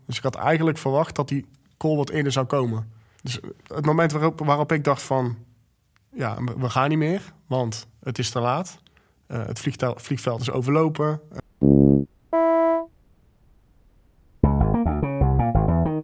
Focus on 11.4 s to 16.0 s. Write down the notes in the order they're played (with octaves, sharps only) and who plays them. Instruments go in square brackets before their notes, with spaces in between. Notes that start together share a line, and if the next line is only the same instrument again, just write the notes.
[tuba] C#2
[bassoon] E4
[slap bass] C#2
G#1
A#3
D2
C#3
C2
A#2
G#1
E2
D#3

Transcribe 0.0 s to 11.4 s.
Dus ik had eigenlijk verwacht dat die call wat eerder zou komen. Dus het moment waarop, waarop ik dacht van... ja, we gaan niet meer, want het is te laat. Uh, het vliegveld is overlopen.